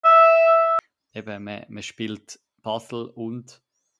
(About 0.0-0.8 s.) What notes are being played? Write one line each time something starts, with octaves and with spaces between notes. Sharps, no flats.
E5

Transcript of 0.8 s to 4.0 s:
Eben, man, man spielt Basel und